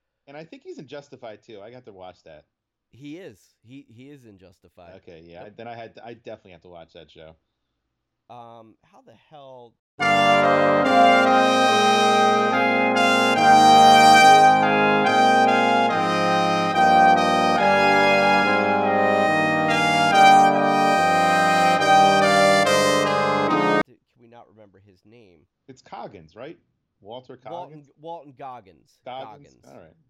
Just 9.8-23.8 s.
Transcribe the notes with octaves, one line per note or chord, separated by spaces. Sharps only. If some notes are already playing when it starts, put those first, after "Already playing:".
G2 D3 G3 A#3 D5 F5
C5 D#5
A#2 G#3 C4 D5 F5
D#5 G5
A#2 G#3 C4
A#2 G#3 C4 F5 G#5
F5 G#5
G#2 D#3 A#3 D#5 G5
G#2 D#3 G#3 C4
F5 G#5
A#2 G#3 C4 D#5 G5
F5 G#5
G#2 F3 C4 D#5 G5
G2 F3 A#3 D#5 G5
D#5 G5
G2 D3 G3 A#3 F5 G#5
G#2 G3 C4
D#5 G5
G2 D#3 A#3
F5 G#5
D3 G3 A#3 D#5 G5
D#5 G5
G2 F3 C4
G2 D#3 G3 D#5 G5
D5 F5
G2 D3 G#3 C5 D#5
G#4 C5
D3 F3 G#3 C4 D#4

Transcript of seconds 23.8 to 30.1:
did, can we not remember his name? It's Coggins, right? Walter Coggins. Walton Goggins. Goggins. All right.